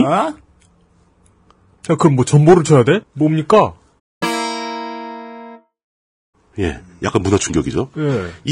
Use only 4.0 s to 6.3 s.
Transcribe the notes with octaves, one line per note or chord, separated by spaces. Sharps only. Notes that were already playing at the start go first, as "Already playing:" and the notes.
A#3 E4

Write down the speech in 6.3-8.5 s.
예. 약간 문화 충격이죠. 예.